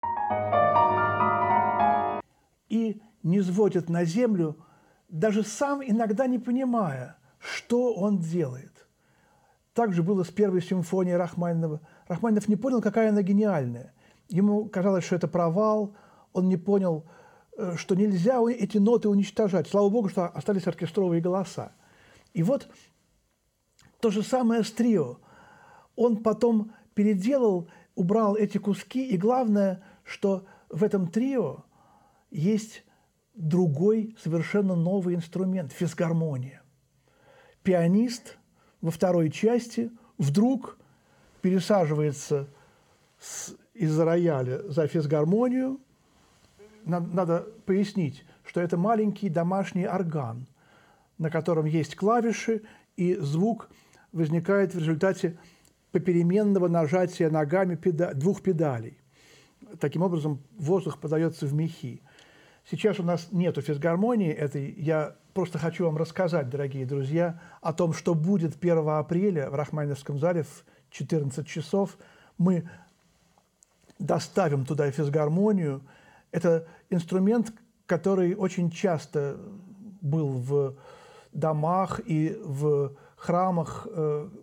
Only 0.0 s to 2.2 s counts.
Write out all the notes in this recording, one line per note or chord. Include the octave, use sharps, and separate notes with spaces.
A#5
G#5
G#2 D#5 F#5
D5 F5
D#3
A#5 D6
G#2
D6 F6
G#3 B5 D#6
B5
G#3 F#5 A#5
G#3 F5 G#5